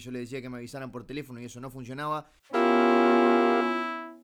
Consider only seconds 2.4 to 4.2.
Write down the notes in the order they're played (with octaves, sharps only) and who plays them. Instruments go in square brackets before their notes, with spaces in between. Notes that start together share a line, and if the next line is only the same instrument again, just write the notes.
[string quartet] B3 C#4 [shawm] E4 [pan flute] F4 [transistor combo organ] G4 A#4 F5